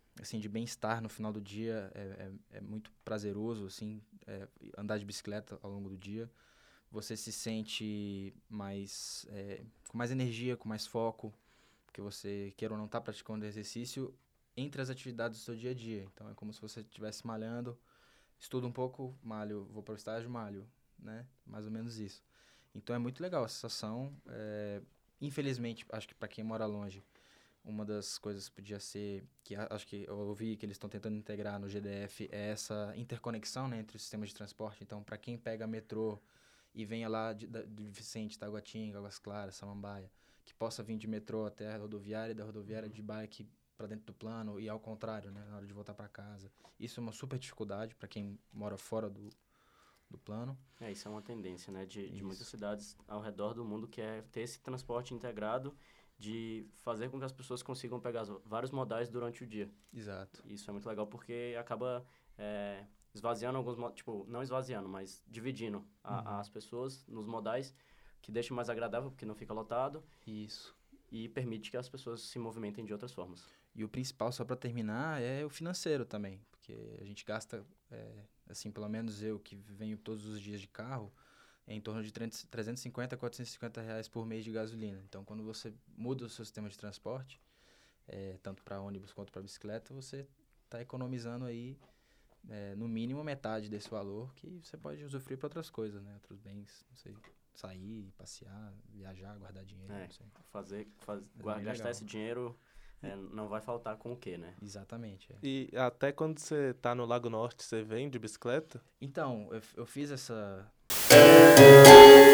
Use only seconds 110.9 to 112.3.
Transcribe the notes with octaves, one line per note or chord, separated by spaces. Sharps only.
D3 E3
C#3
C#4 G#4 F#5 A5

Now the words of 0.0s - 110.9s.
assim, de bem-estar no final do dia é, é, é muito prazeroso, assim, é, andar de bicicleta ao longo do dia. Você se sente mais, é, com mais energia, com mais foco, porque você, queira ou não, está praticando exercício entre as atividades do seu dia a dia. Então, é como se você estivesse malhando, estudo um pouco, malho, vou para o estágio, malho, né? Mais ou menos isso. Então, é muito legal a sensação. É... Infelizmente, acho que para quem mora longe, uma das coisas podia ser, que acho que eu ouvi que eles estão tentando integrar no GDF, é essa interconexão né, entre os sistemas de transporte. Então, para quem pega metrô e venha lá de, de, Vicente, Taguatinga, Águas Claras, Samambaia, que possa vir de metrô até a rodoviária da rodoviária de bike para dentro do plano e ao contrário, né, na hora de voltar para casa. Isso é uma super dificuldade para quem mora fora do, do plano. É, isso é uma tendência, né, de, de muitas cidades ao redor do mundo que é ter esse transporte integrado de fazer com que as pessoas consigam pegar vários modais durante o dia. Exato. Isso é muito legal porque acaba é, esvaziando alguns, tipo, não esvaziando, mas dividindo a, uhum. as pessoas nos modais que deixa mais agradável, porque não fica lotado. Isso. E permite que as pessoas se movimentem de outras formas. E o principal, só para terminar, é o financeiro também. Porque a gente gasta, é, assim, pelo menos eu que venho todos os dias de carro, é em torno de 350 a 450 reais por mês de gasolina. Então, quando você muda o seu sistema de transporte, é, tanto para ônibus quanto para bicicleta, você está economizando aí é, no mínimo metade desse valor que você pode usufruir para outras coisas, né? Outros bens, não sei sair, passear, viajar, guardar dinheiro, é, não sei. Fazer, faz, é gastar legal. esse dinheiro é, não vai faltar com o quê, né? Exatamente. É. E até quando você tá no Lago Norte, você vem de bicicleta? Então, eu, eu fiz essa...